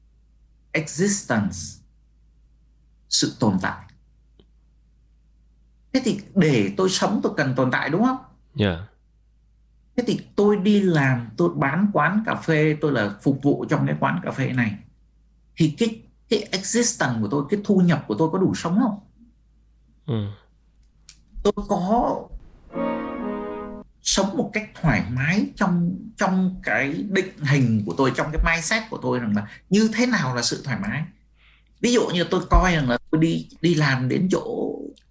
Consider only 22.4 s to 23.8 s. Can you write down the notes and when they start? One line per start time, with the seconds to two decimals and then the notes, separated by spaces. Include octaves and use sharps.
22.72 F3 A#3 C#4 D#4 C#5
23.18 G#3 B3 D#4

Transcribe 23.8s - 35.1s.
sống một cách thoải mái trong trong cái định hình của tôi trong cái mindset của tôi rằng là như thế nào là sự thoải mái. Ví dụ như tôi coi rằng là tôi đi đi làm đến chỗ